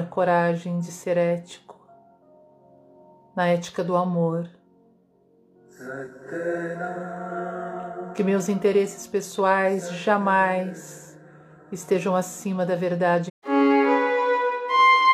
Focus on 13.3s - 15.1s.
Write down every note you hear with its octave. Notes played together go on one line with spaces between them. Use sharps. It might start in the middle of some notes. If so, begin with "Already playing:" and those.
C#4 G#4
B4
C6